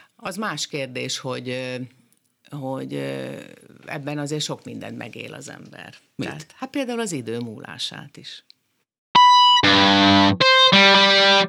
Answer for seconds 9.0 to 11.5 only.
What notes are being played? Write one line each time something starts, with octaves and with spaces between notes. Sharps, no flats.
B5
G2
C5
G3
G3